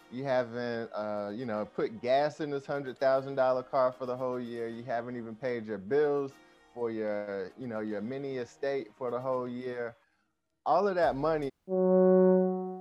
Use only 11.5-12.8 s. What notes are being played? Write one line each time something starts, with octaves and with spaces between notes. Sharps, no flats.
F#3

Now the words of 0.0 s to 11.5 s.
You haven't, uh, you know, put gas in this hundred thousand dollar car for the whole year. You haven't even paid your bills for your, you know, your mini estate for the whole year. All of that money